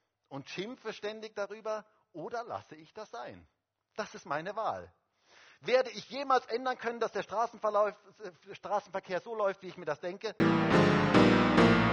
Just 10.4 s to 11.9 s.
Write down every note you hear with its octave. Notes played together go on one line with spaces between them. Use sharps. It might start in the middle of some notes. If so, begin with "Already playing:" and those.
Already playing: A1 A2 E3 G3 A#3
G#1 G2 D3 F3 G#3
A#1 A#2 G3 B3 D#4
A#1 A2 F3 A#3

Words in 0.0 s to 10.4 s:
und schimpfe ständig darüber oder lasse ich das sein? Das ist meine Wahl. Werde ich jemals ändern können, dass der Straßenverkehr so läuft, wie ich mir das denke?